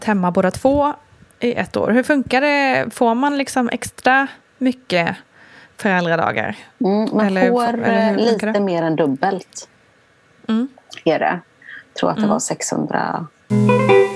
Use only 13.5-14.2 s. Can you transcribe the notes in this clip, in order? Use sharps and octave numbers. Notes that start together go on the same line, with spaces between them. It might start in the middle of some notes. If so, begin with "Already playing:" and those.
Already playing: B2 G#3
B4
C5
G4 B4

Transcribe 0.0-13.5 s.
hemma båda två i ett år. Hur funkar det? Får man liksom extra mycket föräldradagar? Mm, man Eller- får eller eh, lite det? mer än dubbelt. Mm. Är det. Jag tror att det Mm. var 600,